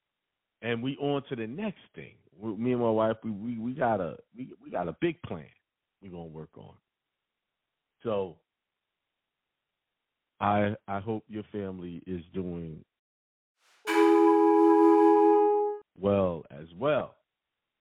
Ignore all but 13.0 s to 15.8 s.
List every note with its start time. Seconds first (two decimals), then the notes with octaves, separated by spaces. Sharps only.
13.88 E4 G#4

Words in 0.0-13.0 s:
And we on to the next thing. Me and my wife, we we, we got a we, we got a big plan we're gonna work on. So I I hope your family is doing